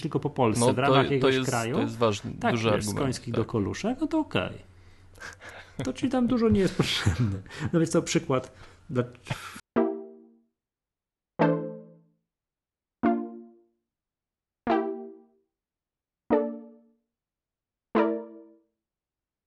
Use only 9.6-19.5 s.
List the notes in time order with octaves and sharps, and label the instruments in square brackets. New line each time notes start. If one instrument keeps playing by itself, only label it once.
[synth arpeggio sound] A#3 E4 G4
E3 A3 D4 A4 C5
A#3 D4 F4
A#3 E4 G4
A#3 D4 A4 D5
A3 E4 A#4 D5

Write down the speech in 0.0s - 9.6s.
tylko po Polsce No w ramach to, jakiegoś to, jest, kraju, to jest ważny, tak, duży wiesz, z argument. końskich tak. do koluszek, no to okej. To ci tam dużo nie jest potrzebne. No więc to przykład, w